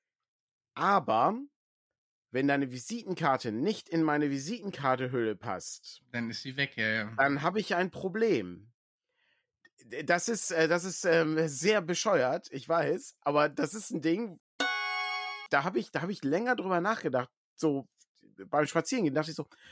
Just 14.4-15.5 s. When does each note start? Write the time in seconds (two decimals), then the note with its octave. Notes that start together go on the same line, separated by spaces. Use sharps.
14.60 G#4 F#5 C#6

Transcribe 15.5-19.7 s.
da habe ich, da habe ich länger drüber nachgedacht. So beim Spazierengehen dachte ich so,